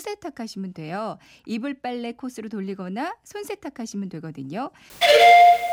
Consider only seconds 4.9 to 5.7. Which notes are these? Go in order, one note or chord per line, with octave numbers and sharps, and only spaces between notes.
F5
D5
A#4
F5